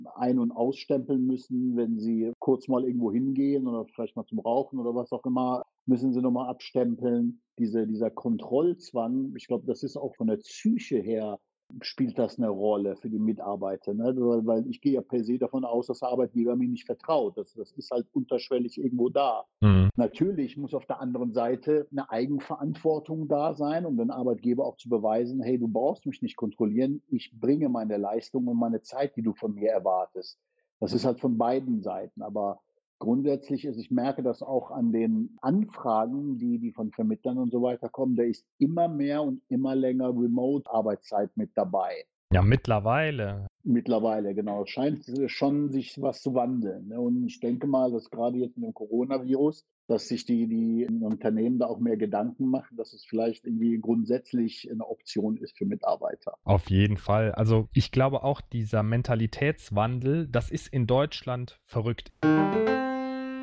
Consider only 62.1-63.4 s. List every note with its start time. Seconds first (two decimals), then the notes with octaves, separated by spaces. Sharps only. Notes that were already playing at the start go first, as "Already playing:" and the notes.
62.23 D#3
62.37 G3
62.52 A3
62.67 C4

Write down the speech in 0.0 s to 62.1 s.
ein- und ausstempeln müssen, wenn sie kurz mal irgendwo hingehen oder vielleicht mal zum Rauchen oder was auch immer, müssen sie nochmal abstempeln. Diese, dieser Kontrollzwang, ich glaube, das ist auch von der Psyche her spielt das eine Rolle für die Mitarbeiter. Ne? Weil ich gehe ja per se davon aus, dass der Arbeitgeber mir nicht vertraut. Das, das ist halt unterschwellig irgendwo da. Mhm. Natürlich muss auf der anderen Seite eine Eigenverantwortung da sein, um den Arbeitgeber auch zu beweisen, hey, du brauchst mich nicht kontrollieren, ich bringe meine Leistung und meine Zeit, die du von mir erwartest. Das ist halt von beiden Seiten. Aber grundsätzlich ist, ich merke das auch an den Anfragen, die, die von Vermittlern und so weiter kommen, da ist immer mehr und immer länger Remote-Arbeitszeit mit dabei. Ja, mittlerweile. Mittlerweile, genau. Es scheint schon sich was zu wandeln. Ne? Und ich denke mal, dass gerade jetzt mit dem Coronavirus dass sich die, die Unternehmen da auch mehr Gedanken machen, dass es vielleicht irgendwie grundsätzlich eine Option ist für Mitarbeiter. Auf jeden Fall. Also ich glaube auch, dieser Mentalitätswandel, das ist in Deutschland verrückt.